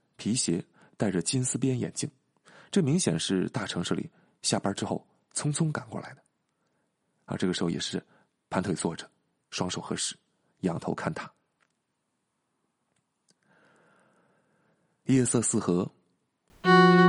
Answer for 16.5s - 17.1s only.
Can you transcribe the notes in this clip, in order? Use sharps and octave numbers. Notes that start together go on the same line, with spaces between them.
F3 F#4